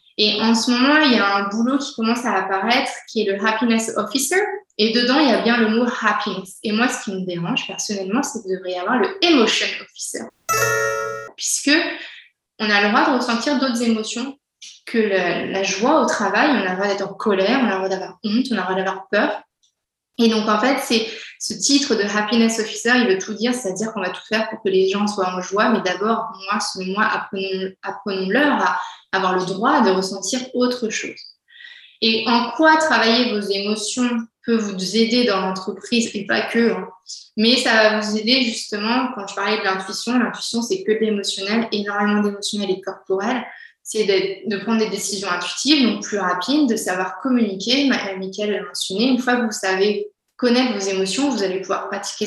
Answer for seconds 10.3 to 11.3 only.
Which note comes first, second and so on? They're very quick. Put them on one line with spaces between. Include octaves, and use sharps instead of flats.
E5 A4 C#5 A#4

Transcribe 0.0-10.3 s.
Et en ce moment, il y a un boulot qui commence à apparaître qui est le happiness officer. Et dedans, il y a bien le mot happiness. Et moi, ce qui me dérange personnellement, c'est qu'il devrait y avoir le emotion officer,